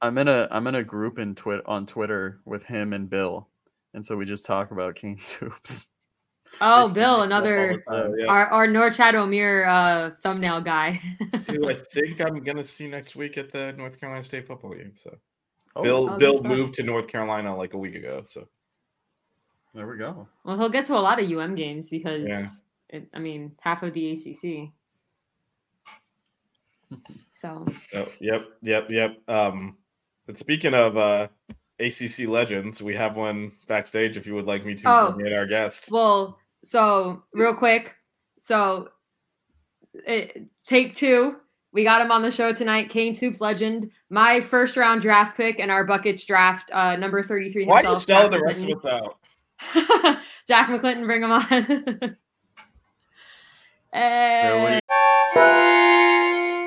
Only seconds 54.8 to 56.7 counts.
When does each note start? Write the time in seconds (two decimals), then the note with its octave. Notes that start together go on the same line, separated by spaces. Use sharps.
54.90 C#5 G5 A5
55.36 F4 G4 B4 E5 G#5 A#5 C#7